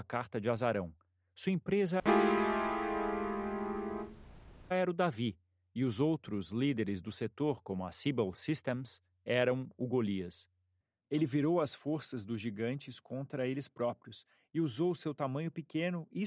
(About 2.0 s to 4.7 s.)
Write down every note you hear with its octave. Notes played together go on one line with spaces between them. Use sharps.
G#3 A3 E4 F4 G4 G#4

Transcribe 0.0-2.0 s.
carta de azarão. Sua empresa